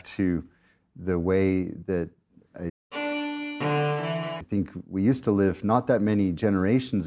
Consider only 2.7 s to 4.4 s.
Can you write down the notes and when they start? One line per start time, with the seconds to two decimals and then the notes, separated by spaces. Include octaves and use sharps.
2.92 D4
3.59 D3
4.01 E3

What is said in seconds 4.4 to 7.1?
think we used to live not that many generations